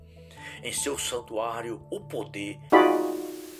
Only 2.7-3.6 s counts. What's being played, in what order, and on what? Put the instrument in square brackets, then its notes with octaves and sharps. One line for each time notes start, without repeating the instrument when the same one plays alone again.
[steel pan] D#4 F4 F#4 G#4 D5 B5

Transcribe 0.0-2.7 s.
em seu santuário o poder